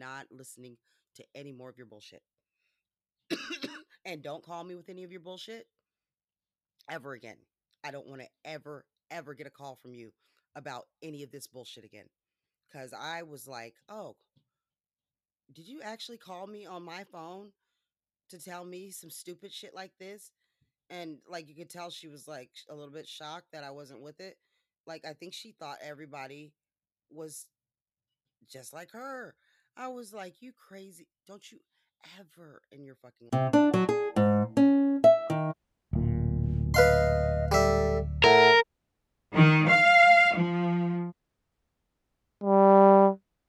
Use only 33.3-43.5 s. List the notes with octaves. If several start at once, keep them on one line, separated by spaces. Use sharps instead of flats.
C3
D4
F#3
G#4
G#2
C#4
E5
D#3
D1 A#2
B4 D#5 F5 C6
G3 A4 E5
A2 A#4 F#5
D#3
F5
F3
G3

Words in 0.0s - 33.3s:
not listening to any more of your bullshit. and don't call me with any of your bullshit ever again. I don't want to ever, ever get a call from you about any of this bullshit again. Cause I was like, oh, did you actually call me on my phone to tell me some stupid shit like this? And like you could tell she was like a little bit shocked that I wasn't with it. Like I think she thought everybody was just like her. I was like, you crazy. Don't you ever in your fucking